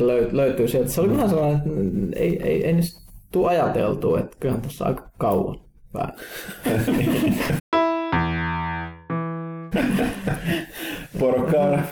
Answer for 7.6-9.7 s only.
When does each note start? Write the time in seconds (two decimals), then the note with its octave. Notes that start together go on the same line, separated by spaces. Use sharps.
7.73 E4
8.12 E2
9.10 E3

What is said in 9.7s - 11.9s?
Porukka,